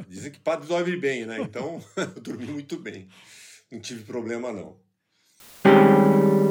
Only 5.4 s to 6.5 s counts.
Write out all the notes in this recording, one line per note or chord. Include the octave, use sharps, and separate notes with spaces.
D#3 G3 G#3 C4 C#4 G4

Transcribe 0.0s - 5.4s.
Dizem que padre dorme bem, né? Então, eu dormi muito bem. Não tive problema, não.